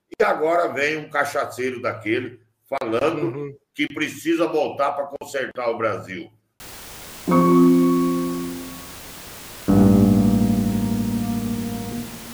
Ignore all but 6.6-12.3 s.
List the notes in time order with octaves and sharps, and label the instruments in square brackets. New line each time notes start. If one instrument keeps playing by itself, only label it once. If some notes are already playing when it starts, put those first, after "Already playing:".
[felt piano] F3 C4 C#6
[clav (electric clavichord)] A1 G2 [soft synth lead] A#3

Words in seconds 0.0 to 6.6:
e agora vem um cachaceiro daquele falando uhum. que precisa voltar para consertar o Brasil.